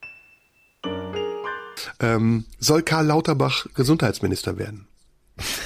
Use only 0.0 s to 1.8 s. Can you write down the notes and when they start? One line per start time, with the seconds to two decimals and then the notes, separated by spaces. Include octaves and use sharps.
0.03 E7
0.84 F#2 D4 A#4 D6 F#7
1.13 G#4 A#4 F7
1.44 C6 D6 F#6 G6 A6